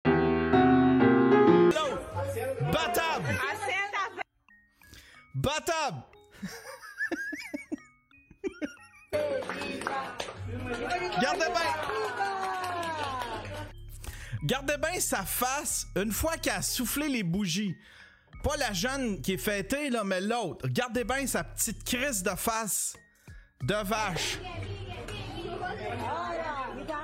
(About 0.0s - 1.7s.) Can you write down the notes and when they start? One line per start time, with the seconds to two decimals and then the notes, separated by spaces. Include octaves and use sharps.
0.05 E2 G4
0.53 C3 F#4
1.00 A#2 G4
1.31 G#4
1.47 F3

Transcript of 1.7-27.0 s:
l'eau! Batab! Batab! Gardez bien! Gardez bien sa face une fois qu'elle a soufflé les bougies. Pas la jeune qui est fêtée, là, mais l'autre. Gardez bien sa petite crise de face de vache.